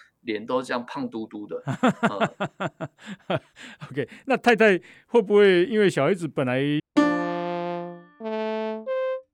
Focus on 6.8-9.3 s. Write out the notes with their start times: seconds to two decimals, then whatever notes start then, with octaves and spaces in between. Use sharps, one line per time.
6.97 F3 D4
8.21 A3
8.87 C5